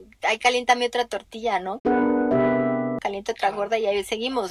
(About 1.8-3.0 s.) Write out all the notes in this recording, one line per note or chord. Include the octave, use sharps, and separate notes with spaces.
B3 D4 G#4 A#4 B4 F#5
C3 B3 G4 B4 E5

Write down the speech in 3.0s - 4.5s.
Calienta otra gorda y ahí seguimos.